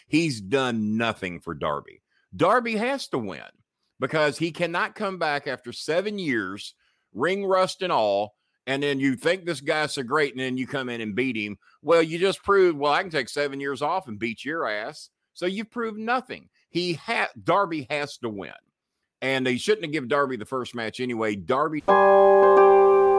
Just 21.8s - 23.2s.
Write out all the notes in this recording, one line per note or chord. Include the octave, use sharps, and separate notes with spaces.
G3 G#5 C6
C5
G4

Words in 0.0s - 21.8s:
he's done nothing for Darby. Darby has to win because he cannot come back after seven years, ring rust and all, and then you think this guy's so great, and then you come in and beat him. Well, you just proved, well, I can take seven years off and beat your ass. So you've proved nothing. He had Darby has to win. And they shouldn't have given Darby the first match anyway. Darby